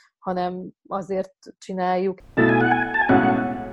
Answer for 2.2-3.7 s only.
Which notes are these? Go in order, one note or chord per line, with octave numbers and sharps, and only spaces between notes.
B1 B2 A3 E4 A5
G#5
F#5
G#5
A5
G#5
B1 A2 G#3 C#4 F#4 F#5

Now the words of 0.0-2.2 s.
hanem azért csináljuk